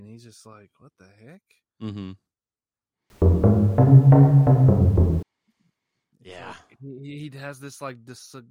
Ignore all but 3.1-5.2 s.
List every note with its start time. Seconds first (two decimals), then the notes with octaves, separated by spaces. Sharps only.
3.22 F2
3.44 G#2
3.78 C3
3.87 C#3
3.94 C3
4.12 C#3
4.47 C3
4.68 G2
4.80 F2
4.97 E2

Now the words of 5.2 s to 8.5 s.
Yeah. He, he has this like this,